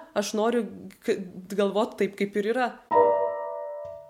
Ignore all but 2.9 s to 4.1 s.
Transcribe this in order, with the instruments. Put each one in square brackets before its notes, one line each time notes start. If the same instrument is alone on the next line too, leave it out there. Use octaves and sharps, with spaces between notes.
[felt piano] B4 D5 E5 A#5 B5